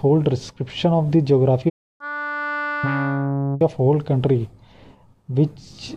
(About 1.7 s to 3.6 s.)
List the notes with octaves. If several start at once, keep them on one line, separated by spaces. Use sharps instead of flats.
D4
C#3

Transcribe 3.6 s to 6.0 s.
of whole country which